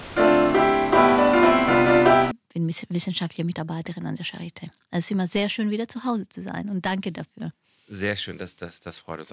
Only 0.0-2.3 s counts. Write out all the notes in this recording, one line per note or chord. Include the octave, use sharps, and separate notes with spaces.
D3 A3 C4 D4 F4
E4 G4
A2 G3 B3 E4 G4
D4
F4
C4 E4
C3 G3 B3 D4 F4
D4 F4
E4 G4